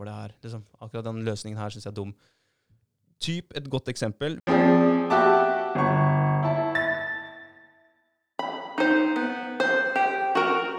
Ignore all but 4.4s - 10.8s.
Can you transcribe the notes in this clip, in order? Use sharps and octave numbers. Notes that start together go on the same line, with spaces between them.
F3 C4 G#4 D5
F#4 G4 E5 A5 D6
G1 C#6
E4 A5
A6
B5
D#4 C5
B3
C5
G4
F#4 A#4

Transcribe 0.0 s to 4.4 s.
over det her. Liksom. Akkurat den løsningen her syns jeg er dum. Typ et godt eksempel.